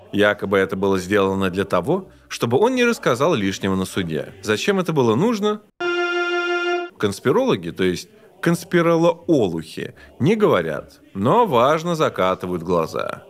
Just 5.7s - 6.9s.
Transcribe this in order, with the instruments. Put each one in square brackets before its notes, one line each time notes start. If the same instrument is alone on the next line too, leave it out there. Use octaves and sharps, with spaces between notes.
[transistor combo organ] F4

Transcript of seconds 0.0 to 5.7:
Якобы это было сделано для того, чтобы он не рассказал лишнего на суде. Зачем это было нужно?